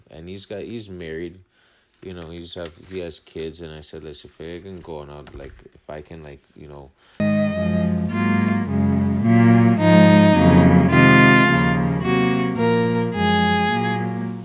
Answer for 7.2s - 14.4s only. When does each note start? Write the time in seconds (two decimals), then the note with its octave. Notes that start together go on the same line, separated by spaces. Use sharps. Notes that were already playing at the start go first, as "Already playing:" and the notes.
Already playing: G#2 D#3 G#3 D#5
7.54 F#2 F3 G#3
8.10 G#2 F#3 A#3 F4
8.66 F#2 C#3 G#3
9.22 A#2 F#3 A#3
9.78 G#2 F3 G#3 D#4
10.34 F2 C#3 F#3 A#3
10.90 C3 D#3 G#3 F4
11.46 D#2 C#3 F3 A#3
12.01 C3 F#3 A#3 F#4
12.57 A#2 F3 A#3 A#4
13.13 F#2 F3 G#3 G#4
13.69 A#2 F#3 A#3